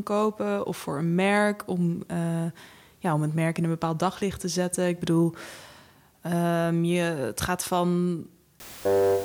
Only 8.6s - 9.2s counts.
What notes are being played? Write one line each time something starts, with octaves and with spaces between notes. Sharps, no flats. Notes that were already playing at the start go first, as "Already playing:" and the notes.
G2